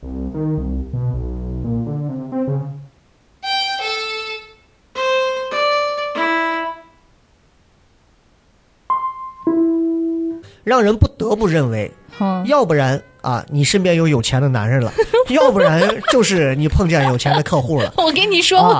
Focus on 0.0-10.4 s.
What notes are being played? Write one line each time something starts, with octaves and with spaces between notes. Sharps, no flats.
C2
D#3
C2
B2
B1
A#2
D3
C3
C4
C#3
G5
A4
C5
D5
E4
C6
E4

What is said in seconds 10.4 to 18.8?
让人不得不认为，嗯，要不然啊，你身边有有钱的男人了，要不然就是你碰见有钱的客户了。我跟你说，啊。